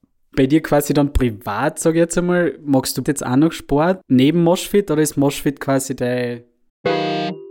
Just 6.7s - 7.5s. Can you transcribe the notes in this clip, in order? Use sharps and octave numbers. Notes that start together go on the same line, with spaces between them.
D#3 F#3 F4 G4 G#4 B4 F5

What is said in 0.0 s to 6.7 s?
bei dir quasi dann privat, sag ich jetzt einmal? Magst du jetzt auch noch Sport neben Moshpit oder ist Moshpit quasi dein